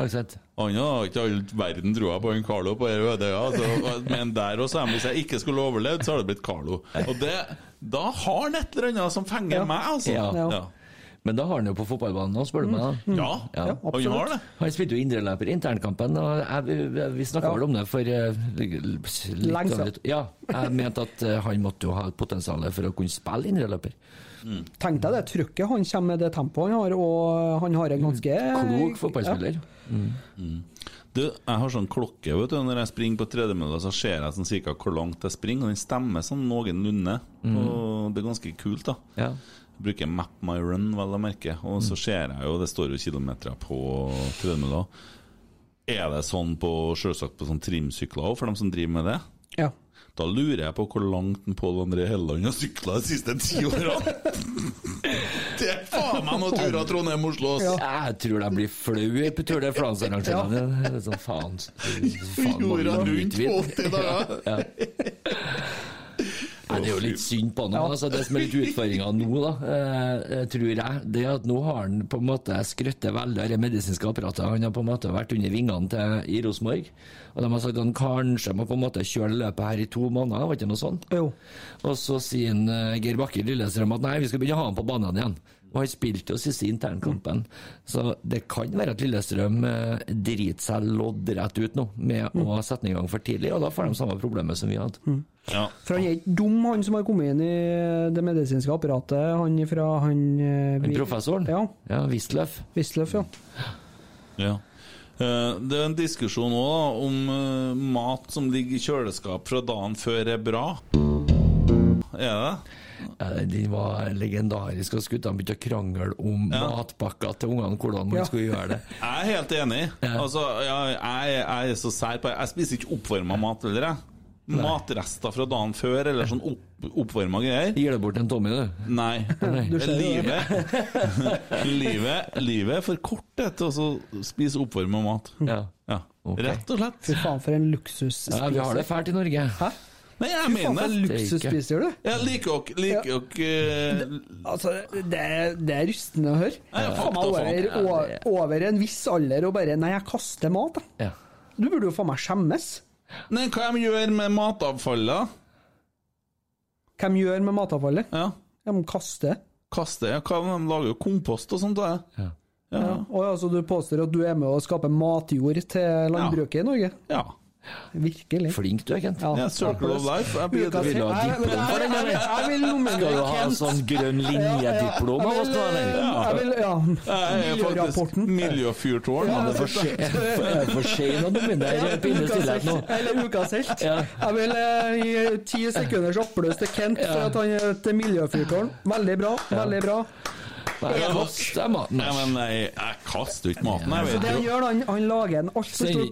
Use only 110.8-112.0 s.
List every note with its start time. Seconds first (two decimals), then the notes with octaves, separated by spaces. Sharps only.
110.94 D2
111.28 E1 D#2
111.68 F2 A#2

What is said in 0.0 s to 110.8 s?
Takk sett. Han har ikke all verden troa på han Carlo på ødeøya, altså, men der også, hvis jeg ikke skulle overlevd, så hadde det blitt Carlo. Og det, da har han et eller annet som fenger Ja. meg, altså. Ja. Ja. Ja. Men da har han jo på fotballbanen òg, spør du meg. da. Ja, Ja, han absolutt. har det. Han spilte jo indreløper i internkampen, og jeg, vi, vi snakka Ja. vel om det for eh, Lenge siden. Ja, jeg mente at eh, han måtte jo ha et potensial for å kunne spille indreløper. Tenk deg det trykket han kommer med det tempoet han har, og han har en ganske Klok fotballspiller. Du, jeg har sånn klokke, vet du. Når jeg springer på tredemølla, så ser jeg sånn cirka hvor langt jeg springer, og den stemmer sånn noenlunde. Og det er ganske kult, da. Ja. Bruker Map My Run, vel å merke, og så ser jeg jo Det står jo kilometer på tredemølla. Er det sånn på selvsagt på sånn trimsykler òg, for dem som driver med det? Ja. Da lurer jeg på hvor langt en Pål André Helleland har sykla de siste ti årene! det er faen meg noen turer Trondheim-Oslo! Ja. Jeg tror de blir flaue på Tour de France-arrangørene. Det er Sånn, faen, faen Jorda rundt på 80 dager! Ja. Nei, det er jo litt synd på han. Altså, det som er litt utfordringa nå, da, eh, tror jeg, det er at nå har han på en måte skrøttet veldig av det medisinske apparatet. Han har på en måte vært under vingene til i Rosenborg. Og de har sagt at han kanskje må på en måte kjøre løpet her i to måneder, var ikke noe sånt? Jo. Og så sier han, eh, Geir Bakke Lillestrøm at nei, vi skal begynne å ha han på banen igjen. Og han spilte jo siste internkampen. Så det kan være at Lillestrøm eh, driter seg loddrett ut nå med å sette den i gang for tidlig, og da får de samme problemet som vi hadde. Ja. For han er ikke dum, han som har kommet inn i det medisinske apparatet. Han fra han eh, professoren? Ja. Ja, Wisløff. Wisløff, ja. Ja. Eh, Det er en diskusjon òg om eh, mat som ligger i kjøleskap fra dagen før er bra.